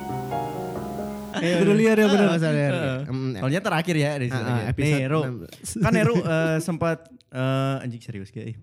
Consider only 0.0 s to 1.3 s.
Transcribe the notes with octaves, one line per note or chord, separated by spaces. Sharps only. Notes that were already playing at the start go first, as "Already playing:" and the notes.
Already playing: C#2 F#3 F#5 A#5
C3
D#3 F5 G#5
F#3
C#2
G#3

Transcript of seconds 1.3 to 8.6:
kudu liar ya usah liar. Em, Soalnya terakhir ya di Ah, ah, Nih, Ru. 16. Kan Heru eh, sempat eh, anjing serius kayak.